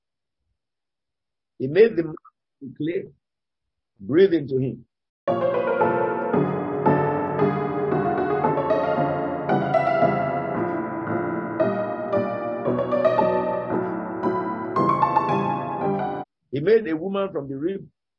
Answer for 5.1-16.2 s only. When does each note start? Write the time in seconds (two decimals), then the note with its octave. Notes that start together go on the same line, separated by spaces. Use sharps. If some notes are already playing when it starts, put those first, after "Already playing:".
5.28 C2 A#2 F3 C#5
5.41 C5
5.54 B4
5.67 A#4
5.80 C2 A#2 F3 A4
6.33 G#1 F#2 D3 F#3 G#4
6.86 G#1 F#2 D3 F#3 A4
7.38 F1 D#2 D3 G3 G#4
7.91 F1 D#2 D3 G3 F#4
8.04 F4
8.17 F#4
8.30 G#4
8.44 F#1 F2 D3 F3 A4
8.57 C#5
8.70 D#5
8.84 F5
8.97 F#1 F2 D3 F3
9.49 F2 C#3 E3 G3 F#5
9.62 F5
9.74 E5
9.87 F5
10.02 F2 C#3 E3 G3 E5
10.55 A#1 A2 F3
11.07 A#1 A2 F3
11.60 B1 A#2 G3 D#5
12.13 B1 A#2 G3 D5
12.65 E2 B2 F#3 C#5
12.79 C#5
12.91 D5
13.05 D#5
13.18 E2 B2 F#3 A5
13.70 B1 A2 F#3
14.23 B1 A2 F#3 B5
14.76 F2 C#3 E3 G3 C6
14.89 C#6
15.02 A5
15.16 A5
15.28 F2 C#3 E3 G3 G#5
15.81 F2 D3 G3 G5
15.99 F#5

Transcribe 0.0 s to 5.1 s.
He made the man clay, breathe into him.